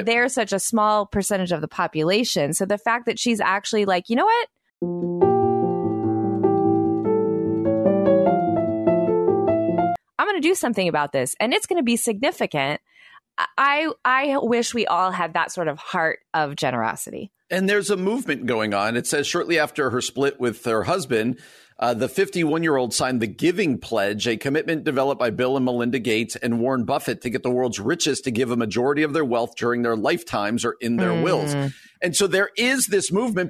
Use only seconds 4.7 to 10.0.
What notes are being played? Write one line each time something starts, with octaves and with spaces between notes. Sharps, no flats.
F3
F3
A#2 G4
A#2
F3
A2
A2
G3
E3 G4
A2
A2
G3 A4
E3
A2
A2 C#5
G3 D5
E3 C#5
F3 F5
A2
E5
A2
F3 E5
F3 A4
A2 G4
A2 E5
F3
F5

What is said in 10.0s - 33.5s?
I'm going to do something about this. And it's going to be significant. I i wish we all had that sort of heart of generosity And there's a movement going on. It says shortly after her split with her husband, uh, the 51 year old signed the Giving Pledge, a commitment developed by Bill and Melinda Gates and Warren Buffett to get the world's richest to give a majority of their wealth during their lifetimes or in their wills. And so there is this movement.